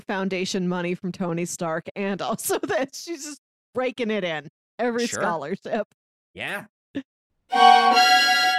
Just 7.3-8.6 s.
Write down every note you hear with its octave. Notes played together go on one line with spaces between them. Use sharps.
A#3 F#5 G5 C#6
F#5 F6 G#6 B6